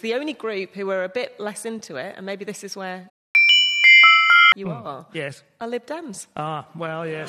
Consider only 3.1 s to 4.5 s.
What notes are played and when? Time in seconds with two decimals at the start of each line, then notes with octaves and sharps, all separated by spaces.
3.35 D7
3.49 F#7
3.84 C7
4.04 E6
4.30 F6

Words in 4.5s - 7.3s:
you Hmm. are, Yes. Are Lib Dems. Ah, well, yes.